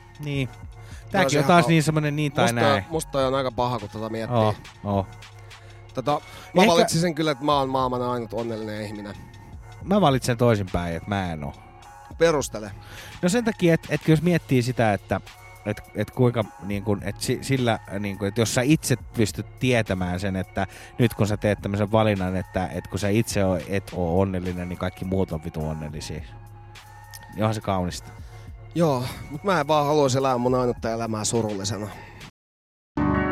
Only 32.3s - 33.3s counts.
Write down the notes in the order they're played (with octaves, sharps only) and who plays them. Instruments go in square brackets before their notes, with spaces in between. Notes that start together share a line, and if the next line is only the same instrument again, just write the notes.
[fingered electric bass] D2 G2 B2 [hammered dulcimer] G#3 D#4 F#4 [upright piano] D4
[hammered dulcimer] F#4 C#5 E5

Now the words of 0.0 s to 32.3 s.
niin, tääkin on taas niin semmoinen niin tai musta, näin. Musta on aika paha, kun tota miettii. Oh, oh. Tota, mä Ehkä- valitsin sen kyllä, että mä oon maailman ainut onnellinen ihminen. Mä valitsen toisinpäin, että mä en oo. Perustele. No sen takia, että, että jos miettii sitä, että et, et kuinka, niin kun, et si, sillä, niin kun, että jos sä itse pystyt tietämään sen, että nyt kun sä teet tämmöisen valinnan, että, että kun sä itse o, et ole onnellinen, niin kaikki muut on vitu onnellisia. Niin onhan se kaunista. Joo, mutta mä en vaan haluaisi elää mun ainutta elämää surullisena.